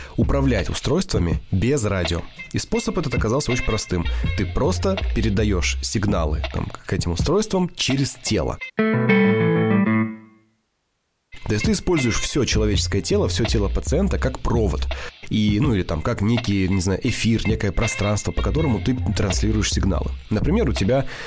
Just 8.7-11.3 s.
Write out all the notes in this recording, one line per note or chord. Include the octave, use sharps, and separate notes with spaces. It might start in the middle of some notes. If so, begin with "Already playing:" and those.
A3
B2
G3 A4
A2
E3
A2
G3
A2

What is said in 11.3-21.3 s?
То есть ты используешь все человеческое тело, все тело пациента как провод. И, ну или там как некий, не знаю, эфир, некое пространство, по которому ты транслируешь сигналы. Например, у тебя